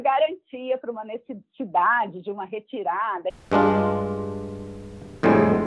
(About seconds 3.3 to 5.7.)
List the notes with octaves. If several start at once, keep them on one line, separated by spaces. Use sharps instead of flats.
G2 G#3 D4 F4
F2 A2 D3 G3 G#3